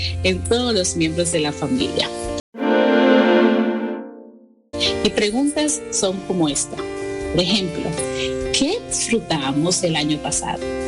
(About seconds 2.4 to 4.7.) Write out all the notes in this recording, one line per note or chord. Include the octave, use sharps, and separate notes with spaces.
A3 A#3 C4 D4 F4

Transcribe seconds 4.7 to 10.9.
Y preguntas son como esta. Por ejemplo, ¿qué disfrutamos el año pasado?